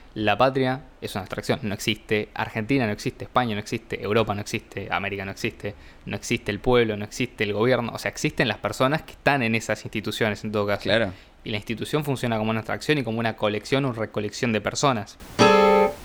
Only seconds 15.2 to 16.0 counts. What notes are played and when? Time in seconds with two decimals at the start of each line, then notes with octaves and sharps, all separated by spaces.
15.39 G3 C4 G#4 A4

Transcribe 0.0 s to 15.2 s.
la patria es una abstracción. No existe Argentina, no existe España, no existe Europa, no existe América, no existe. No existe el pueblo, no existe el gobierno. O sea, existen las personas que están en esas instituciones en todo caso. Claro. Y la institución funciona como una abstracción y como una colección o recolección de personas.